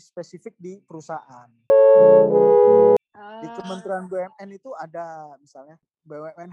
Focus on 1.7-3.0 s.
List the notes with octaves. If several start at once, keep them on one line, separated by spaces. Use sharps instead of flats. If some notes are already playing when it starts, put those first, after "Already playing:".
Already playing: A4 C#5
D3 F3 G#3
G#4 B4
A2 F#3 A3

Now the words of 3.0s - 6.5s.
di Kementerian BUMN itu ada misalnya BUMN